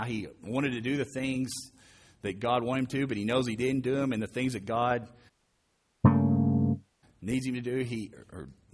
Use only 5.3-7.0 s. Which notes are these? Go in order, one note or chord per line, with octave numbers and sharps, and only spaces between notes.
G2 C#3 A3 A#3